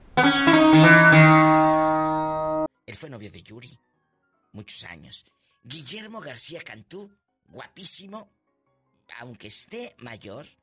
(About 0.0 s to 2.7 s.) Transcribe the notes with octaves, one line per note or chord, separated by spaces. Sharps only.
B3
C#4
E4
D#4
D#3
E3
D#3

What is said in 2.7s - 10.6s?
Él fue novio de Yuri, muchos años. Guillermo García Cantú, guapísimo, aunque esté mayor,